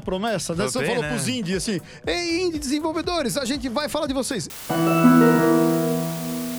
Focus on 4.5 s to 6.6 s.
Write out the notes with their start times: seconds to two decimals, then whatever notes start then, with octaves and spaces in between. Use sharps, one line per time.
4.69 E3 F#5
4.86 E5
5.03 B3 E4
5.21 A#4
5.38 E3